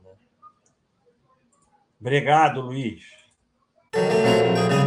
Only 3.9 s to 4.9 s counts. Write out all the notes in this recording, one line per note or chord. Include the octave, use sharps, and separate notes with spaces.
D#3 F#3 A4
F#3 A3 G4 A4
A#2 F#3 C4 E4 A4 A#5
A#1
A#1 G#4 G5
C#3 G3 G#4 G#5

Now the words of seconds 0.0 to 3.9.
Né? Obrigado, Luiz.